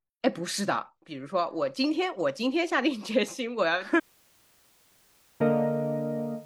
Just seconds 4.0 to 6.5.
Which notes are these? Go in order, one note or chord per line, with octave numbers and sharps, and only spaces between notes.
D3 A#3 A#4 D#5